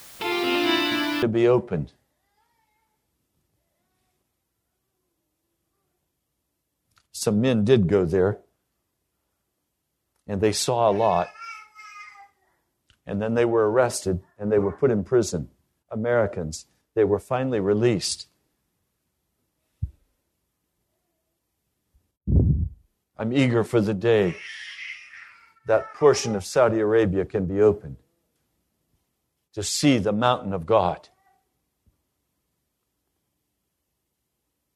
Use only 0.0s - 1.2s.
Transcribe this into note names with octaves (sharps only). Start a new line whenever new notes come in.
F4 A4
G4
C4
D4
E4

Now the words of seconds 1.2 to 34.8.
to be opened. Some men did go there and they saw a lot. And then they were arrested and they were put in prison. Americans. They were finally released. I'm eager for the day that portion of Saudi Arabia can be opened to see the mountain of God.